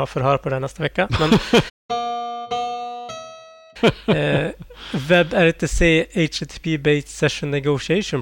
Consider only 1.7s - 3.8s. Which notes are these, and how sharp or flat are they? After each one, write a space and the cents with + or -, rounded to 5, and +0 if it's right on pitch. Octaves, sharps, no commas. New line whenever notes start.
A#3 +35
B3 -40
E5 -35